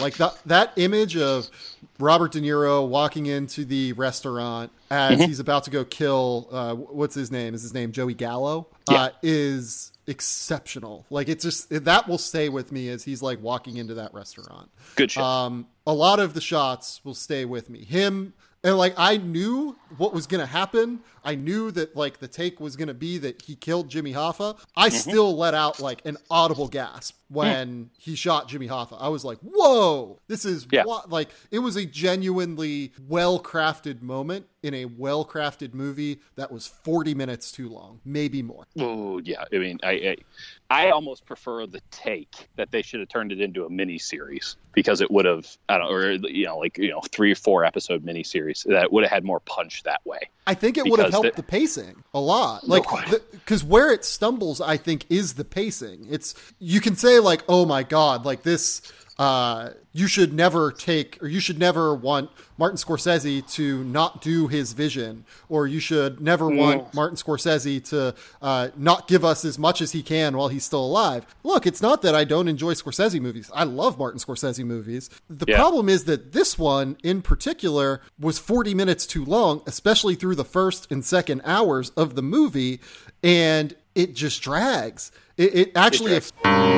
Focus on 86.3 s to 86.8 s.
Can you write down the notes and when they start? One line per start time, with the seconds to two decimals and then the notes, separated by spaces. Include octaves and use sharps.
86.44 G2 B2 G#3 C#4 G4 A#4